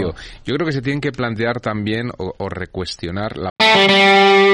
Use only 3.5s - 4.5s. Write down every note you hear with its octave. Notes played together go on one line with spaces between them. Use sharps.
A3
G3
G3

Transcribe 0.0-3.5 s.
tiempo. Yo creo que se tienen que plantear también o, o recuestionar la